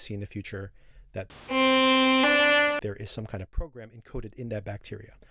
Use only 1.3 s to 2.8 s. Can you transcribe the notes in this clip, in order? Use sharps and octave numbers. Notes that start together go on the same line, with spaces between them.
C4
D4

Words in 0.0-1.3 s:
to see in the future that